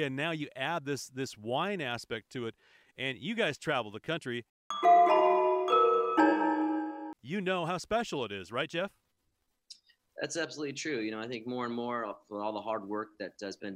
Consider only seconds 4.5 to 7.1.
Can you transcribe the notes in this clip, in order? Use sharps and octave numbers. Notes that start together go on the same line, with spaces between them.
D6
F#4 A4 F5
F#4 G#4 D#5 A5 B5
A#4 B4 D6
D#4 G#4 C#5 D5 G#5 A#5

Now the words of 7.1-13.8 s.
You know how special it is, right, Jeff? That's absolutely true. You know, I think more and more for all the hard work that has been